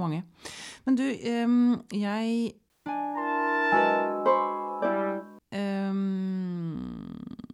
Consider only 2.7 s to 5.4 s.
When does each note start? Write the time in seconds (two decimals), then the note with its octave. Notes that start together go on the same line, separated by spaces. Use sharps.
2.86 D4 G#5
3.17 E4 A#4 A5 C6
3.72 G#3 F#4 B4 G#5 E6
4.26 C5 B5 C#6 D6
4.82 G3 E4 D5 G6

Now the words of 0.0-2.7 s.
mange. Men du, um, jeg